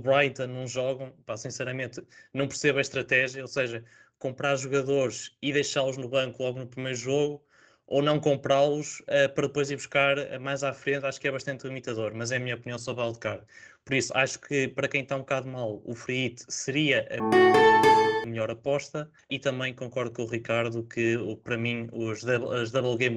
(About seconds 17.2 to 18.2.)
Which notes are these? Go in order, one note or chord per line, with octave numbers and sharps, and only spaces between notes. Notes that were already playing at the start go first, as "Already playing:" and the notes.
Already playing: A2 A3
F#4
A4
A4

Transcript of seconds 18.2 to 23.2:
melhor aposta e também concordo com o Ricardo que para mim os, as Double Game